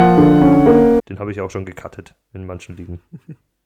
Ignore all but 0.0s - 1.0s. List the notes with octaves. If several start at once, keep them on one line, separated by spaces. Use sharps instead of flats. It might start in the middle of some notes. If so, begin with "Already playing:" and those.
Already playing: F3 A#3 F#5
D3
C#4
A#3